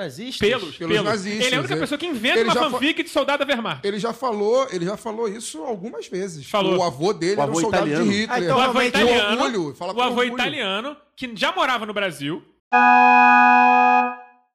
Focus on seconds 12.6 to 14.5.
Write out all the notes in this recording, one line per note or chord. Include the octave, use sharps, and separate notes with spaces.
B3 G#5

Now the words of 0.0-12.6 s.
nazistas? Pelos, Pelos nazistas, Ele é a única ele- pessoa que inventa ele uma já fa- fanfic de soldado da Wehrmacht. Ele já falou, ele já falou isso algumas vezes. Falou. O avô dele O era um avô soldado italiano. de Hitler. Ah, então o avô italiano, orgulho, fala o avô orgulho. italiano, que já morava no Brasil